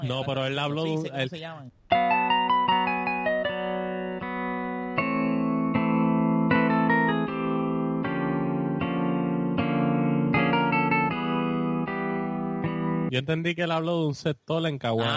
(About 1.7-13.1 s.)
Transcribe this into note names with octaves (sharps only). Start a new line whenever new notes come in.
F#3 B3 F5
A5
A#5
B5
F#3 B3 A#5
G#5
G#5
D#5
F#3 B3 D5
F#3 B3
E3 A3 C4 C#5
E3 A3 C4
E3 A3 C4 B4
A4
A#4
G#4
E3 A3 C4 G4
D3 F3 A#3 C#4 G4
D3 F3 A#3 C#4
D3 F3 A#3 C#4
D3 F3 A#3 C#4 G#4
A#4
A4
A4
E3 G3 B3 G#4
E3 G3 B3 G4
E3 G3 B3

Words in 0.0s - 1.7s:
No, pero él habló Sí, de un, él- llaman.